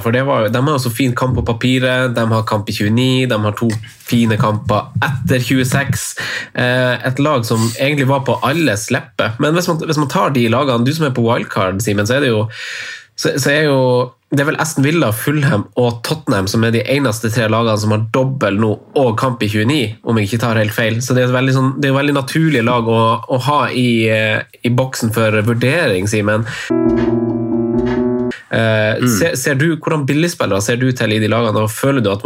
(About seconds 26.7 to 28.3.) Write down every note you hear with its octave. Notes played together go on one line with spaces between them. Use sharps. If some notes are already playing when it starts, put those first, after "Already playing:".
Already playing: B2 E4
A#2
A#2
A#2
A#2
B2
B2